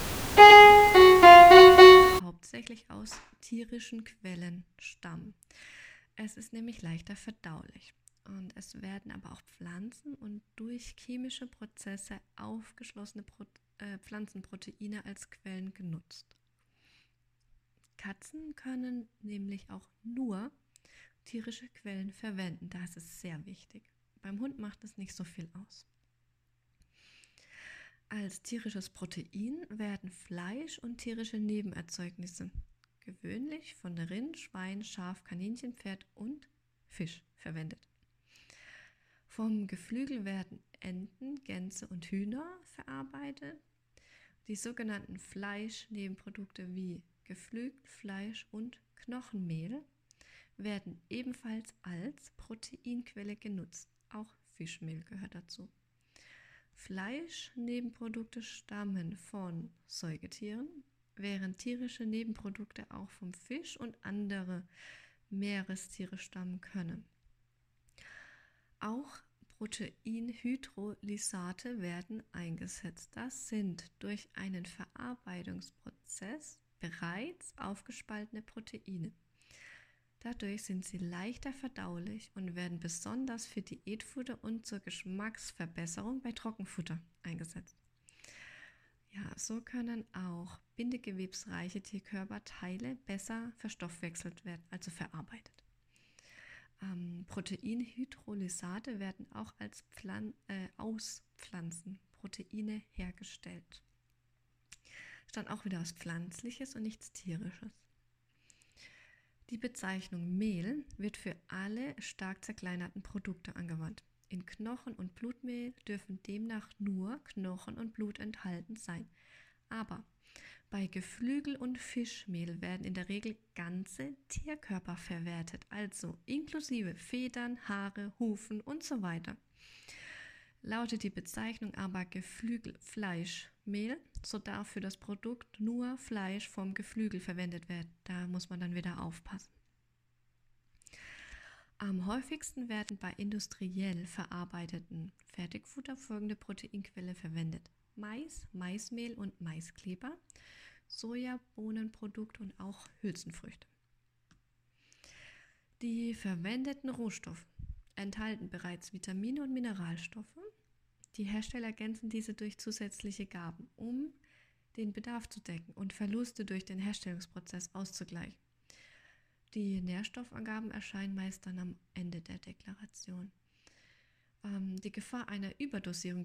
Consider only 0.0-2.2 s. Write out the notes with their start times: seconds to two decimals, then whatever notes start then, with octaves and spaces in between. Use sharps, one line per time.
0.38 G#4
0.94 F#4
1.22 F4
1.50 F#4
1.78 F#4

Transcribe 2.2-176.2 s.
hauptsächlich aus tierischen Quellen stammen. Es ist nämlich leichter verdaulich. Und es werden aber auch Pflanzen und durch chemische Prozesse aufgeschlossene Pro äh, Pflanzenproteine als Quellen genutzt. Katzen können nämlich auch nur tierische Quellen verwenden. Das ist sehr wichtig. Beim Hund macht es nicht so viel aus. Als tierisches Protein werden Fleisch und tierische Nebenerzeugnisse, gewöhnlich von Rind, Schwein, Schaf, Kaninchen, Pferd und Fisch verwendet. Vom Geflügel werden Enten, Gänse und Hühner verarbeitet. Die sogenannten Fleischnebenprodukte wie Geflügelfleisch und Knochenmehl werden ebenfalls als Proteinquelle genutzt. Auch Fischmehl gehört dazu. Fleischnebenprodukte stammen von Säugetieren, während tierische Nebenprodukte auch vom Fisch und andere Meerestiere stammen können. Auch Proteinhydrolysate werden eingesetzt. Das sind durch einen Verarbeitungsprozess bereits aufgespaltene Proteine. Dadurch sind sie leichter verdaulich und werden besonders für Diätfutter und zur Geschmacksverbesserung bei Trockenfutter eingesetzt. Ja, so können auch bindegewebsreiche Tierkörperteile besser verstoffwechselt werden, also verarbeitet. Ähm, Proteinhydrolysate werden auch als Pflan äh, aus Pflanzenproteine hergestellt. Stand auch wieder aus Pflanzliches und nichts Tierisches. Die Bezeichnung Mehl wird für alle stark zerkleinerten Produkte angewandt. In Knochen- und Blutmehl dürfen demnach nur Knochen und Blut enthalten sein. Aber bei Geflügel- und Fischmehl werden in der Regel ganze Tierkörper verwertet, also inklusive Federn, Haare, Hufen und so weiter. Lautet die Bezeichnung aber Geflügelfleischmehl, so darf für das Produkt nur Fleisch vom Geflügel verwendet werden. Da muss man dann wieder aufpassen. Am häufigsten werden bei industriell verarbeiteten Fertigfutter folgende Proteinquelle verwendet. Mais, Maismehl und Maiskleber, Sojabohnenprodukt und auch Hülsenfrüchte. Die verwendeten Rohstoffe enthalten bereits Vitamine und Mineralstoffe. Die Hersteller ergänzen diese durch zusätzliche Gaben, um den Bedarf zu decken und Verluste durch den Herstellungsprozess auszugleichen. Die Nährstoffangaben erscheinen meist dann am Ende der Deklaration. Ähm, die Gefahr einer Überdosierung